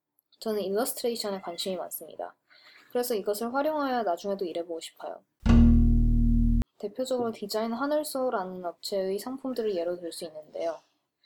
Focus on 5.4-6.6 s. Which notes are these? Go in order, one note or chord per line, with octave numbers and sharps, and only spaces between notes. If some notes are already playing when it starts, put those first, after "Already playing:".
D#1 A#3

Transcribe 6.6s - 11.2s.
대표적으로 디자인 하늘소라는 업체의 상품들을 예로 들 수 있는데요.